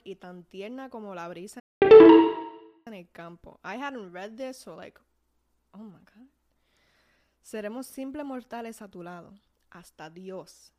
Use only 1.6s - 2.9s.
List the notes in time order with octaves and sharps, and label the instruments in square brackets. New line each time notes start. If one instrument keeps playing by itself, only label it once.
[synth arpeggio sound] G4
A4
E4
A#5